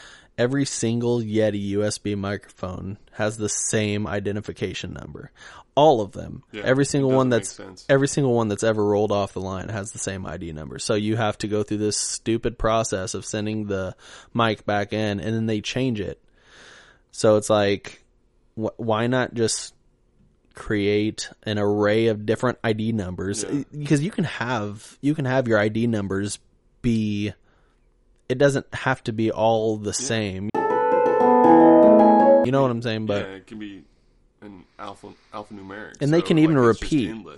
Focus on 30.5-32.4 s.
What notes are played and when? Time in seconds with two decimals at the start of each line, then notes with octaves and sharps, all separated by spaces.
30.54 A4
30.70 B4
30.92 C5
31.06 A4
31.20 B3
31.44 E3
31.60 D#5
31.83 A3
31.99 G#5
32.20 C#5